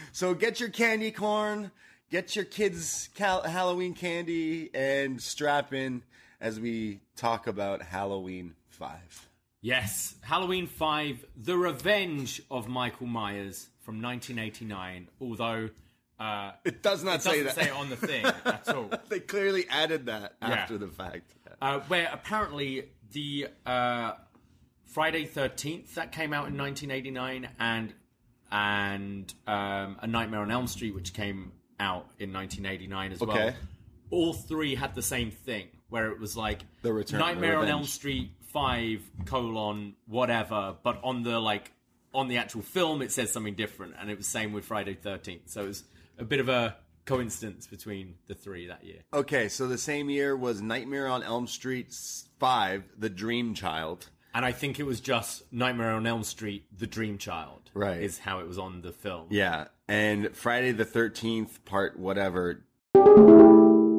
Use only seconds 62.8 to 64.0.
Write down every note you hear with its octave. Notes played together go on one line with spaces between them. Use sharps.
G4
G#4
A3
E4
G4